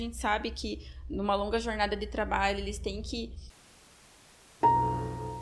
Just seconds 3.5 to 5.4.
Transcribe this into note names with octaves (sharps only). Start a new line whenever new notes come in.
B1 F2 A#5